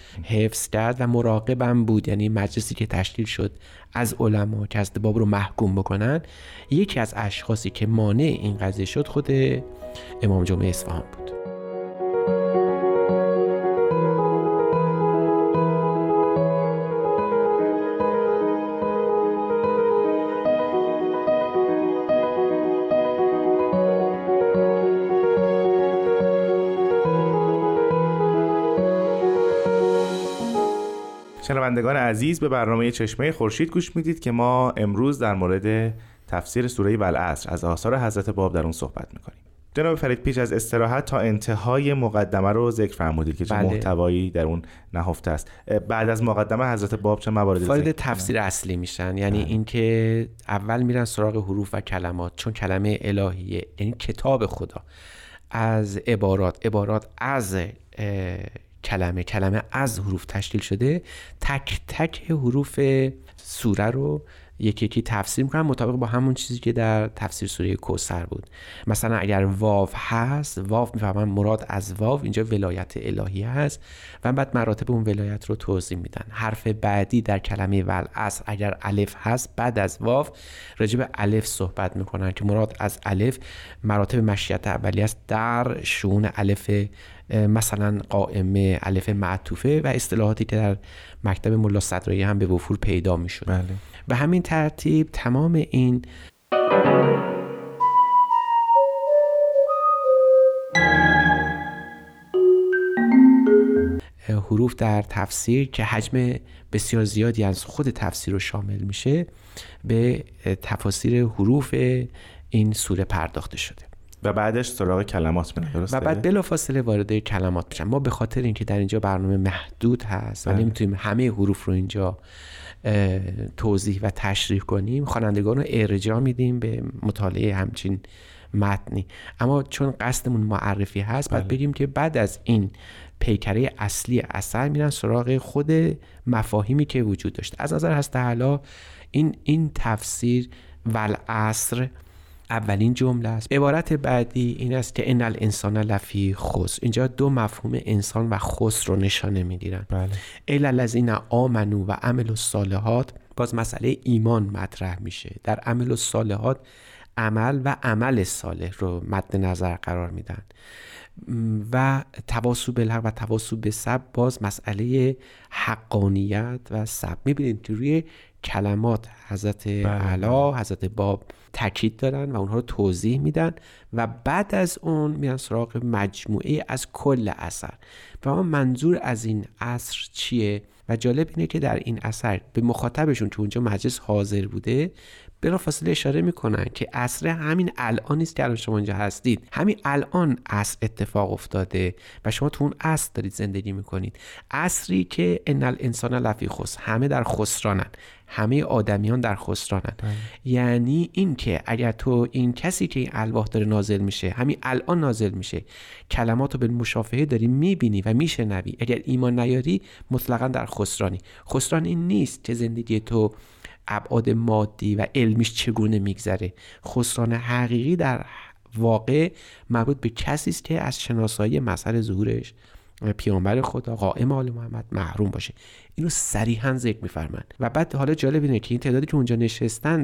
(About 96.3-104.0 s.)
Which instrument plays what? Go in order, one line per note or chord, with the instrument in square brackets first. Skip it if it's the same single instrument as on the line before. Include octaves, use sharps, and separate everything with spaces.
[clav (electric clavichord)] F#4 D5 D#5 F#5
F#3 G3 D4 B4
C#3 F#3 G#3 B3 C#4
A#4
[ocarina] B5
A#5
C#5
D5
C#5
D#6
C5
[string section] D#2 D3 D#3 [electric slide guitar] F3 [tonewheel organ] G#5 [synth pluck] B6
[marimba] F#4
G6
A#3
C4
G#4
E2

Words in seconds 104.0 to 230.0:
حروف در تفسیر که حجم بسیار زیادی از خود تفسیر رو شامل میشه به تفاسیر حروف این سوره پرداخته شده و بعدش سراغ کلمات میرن و بعد بلافاصله وارد کلمات میشن ما به خاطر اینکه در اینجا برنامه محدود هست و بله. نمی‌تونیم همه حروف رو اینجا توضیح و تشریح کنیم خوانندگان رو ارجاع میدیم به مطالعه همچین متنی اما چون قصدمون معرفی هست بعد بله. بگیم که بعد از این پیکره اصلی اثر میرن سراغ خود مفاهیمی که وجود داشت از نظر هست حالا این این تفسیر والعصر اولین جمله است. عبارت بعدی این است که ان الانسان لفی خس اینجا دو مفهوم انسان و خس رو نشانه می‌گیرن. بله. الا الذین آمنو و عملوا الصالحات باز مسئله ایمان مطرح میشه. در عمل الصالحات عمل و عمل صالح رو مد نظر قرار میدن. و تواسو بالحق و تواسو به سب باز مسئله حقانیت و سب می‌بینید که روی کلمات حضرت بله. علا حضرت باب تاکید دارن و اونها رو توضیح میدن و بعد از اون میرن سراغ مجموعه از کل اثر و منظور از این اثر چیه و جالب اینه که در این اثر به مخاطبشون که اونجا مجلس حاضر بوده فاصله اشاره می‌کنن که اصر همین الان نیست که الان شما اینجا هستید. همین الان اصر اتفاق افتاده و شما تو اون اصر دارید زندگی می‌کنید. اصری که ان الانسان لفی خس همه در خسرانن. همه آدمیان در خسرانن. بله. یعنی این که اگر تو این کسی که این الواح داره نازل میشه همین الان نازل میشه کلمات رو به مشافهه داری می‌بینی و میشنوی. اگر ایمان نیاری مطلقا در خسرانی. خسران این نیست که زندگی تو ابعاد مادی و علمیش چگونه میگذره. خسران حقیقی در واقع مربوط به کسی است که از شناسایی مظهر ظهورش پیامبر خدا قائم آل محمد محروم باشه. اینو صریحا ذکر میفرمن و بعد حالا جالب اینه که این تعدادی که اونجا نشستن